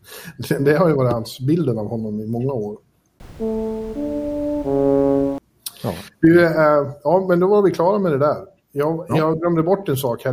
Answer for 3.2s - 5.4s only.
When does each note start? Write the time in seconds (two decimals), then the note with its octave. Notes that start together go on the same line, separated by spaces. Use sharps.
3.40 A3
3.96 D4
4.65 C#3